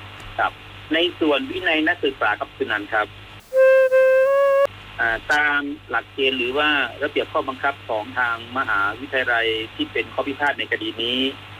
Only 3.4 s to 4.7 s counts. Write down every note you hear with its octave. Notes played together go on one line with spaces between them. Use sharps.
C5
C5
C#5